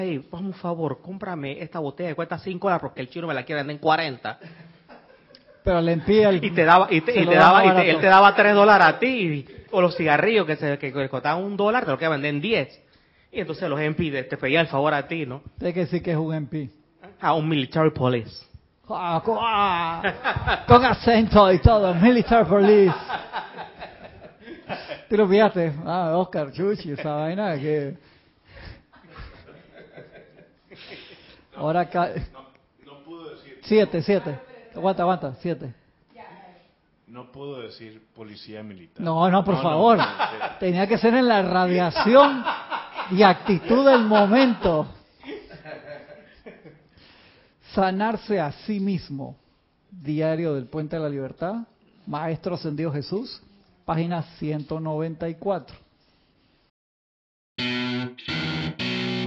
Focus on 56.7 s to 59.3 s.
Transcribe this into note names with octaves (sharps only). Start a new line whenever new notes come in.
B2
E2 D#3
B2 F#3